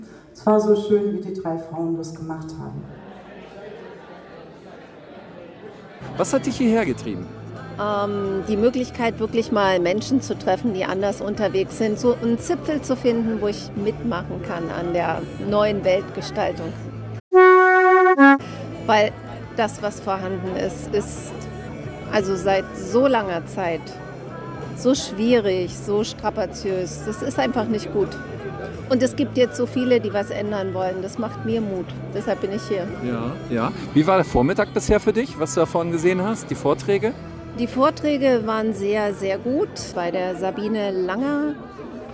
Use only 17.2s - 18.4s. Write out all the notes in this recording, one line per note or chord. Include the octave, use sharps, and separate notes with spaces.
F#4
C#4